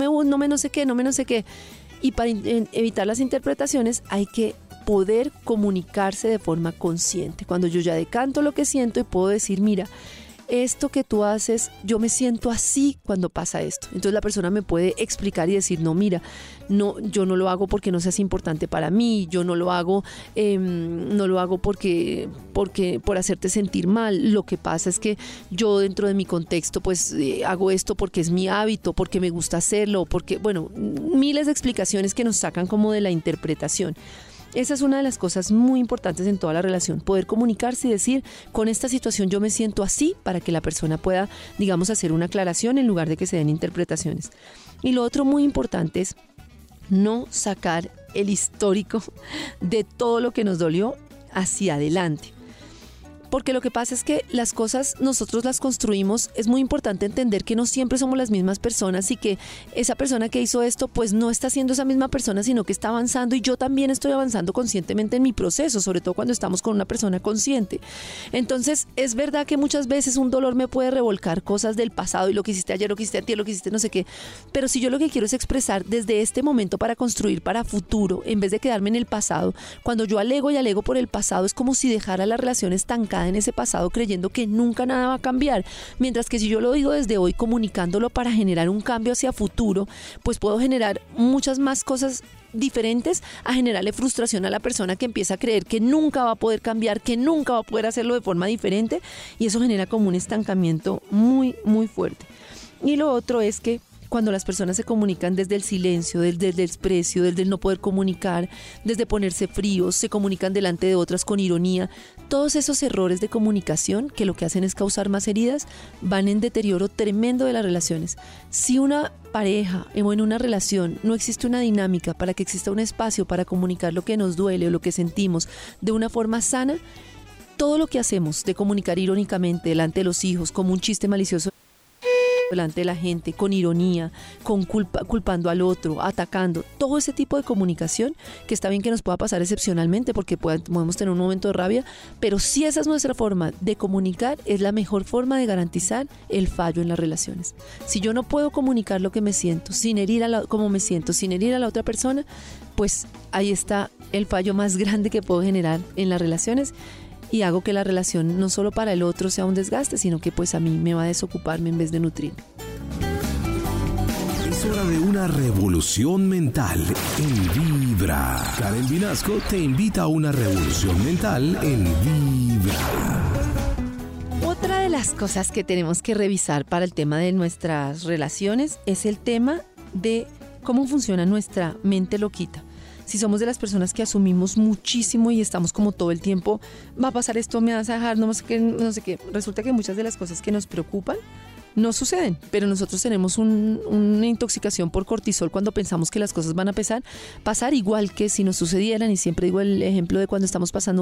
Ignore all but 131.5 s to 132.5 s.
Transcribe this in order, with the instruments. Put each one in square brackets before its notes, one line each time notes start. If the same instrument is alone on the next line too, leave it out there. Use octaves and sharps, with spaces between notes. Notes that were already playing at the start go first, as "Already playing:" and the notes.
[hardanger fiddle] B4